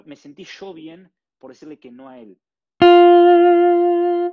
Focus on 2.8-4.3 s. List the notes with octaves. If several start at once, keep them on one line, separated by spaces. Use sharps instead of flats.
F4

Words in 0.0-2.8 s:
me sentí yo bien por decirle que no a él.